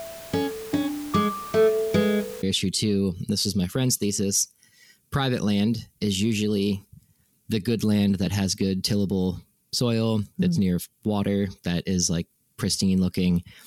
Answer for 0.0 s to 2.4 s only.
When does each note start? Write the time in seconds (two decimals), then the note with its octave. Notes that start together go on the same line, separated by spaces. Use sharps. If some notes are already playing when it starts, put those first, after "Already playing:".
Already playing: E5
0.33 C#4 A4
0.73 C#4 D4
1.14 G#3 D6
1.54 A3 E5
1.94 G#3 B4